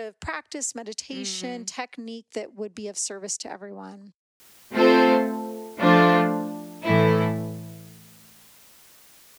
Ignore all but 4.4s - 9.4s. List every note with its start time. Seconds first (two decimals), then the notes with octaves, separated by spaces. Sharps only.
4.73 A3 C4 F4 A4 C5
5.78 F3 A3 D4 F4 C5
6.84 A2 E3 A3 E4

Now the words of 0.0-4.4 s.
of practice, meditation, mm. technique that would be of service to everyone.